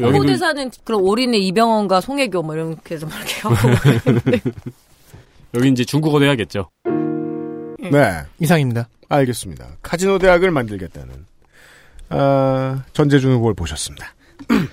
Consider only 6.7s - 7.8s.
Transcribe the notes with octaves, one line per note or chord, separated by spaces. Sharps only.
D#3 A#3 F4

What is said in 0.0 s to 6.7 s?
여기도 홍보대사는 그럼 올인의 이병헌과 송혜교 뭐 이렇게 해서 막 이렇게 하고 여기 이제 중국어도 해야겠죠.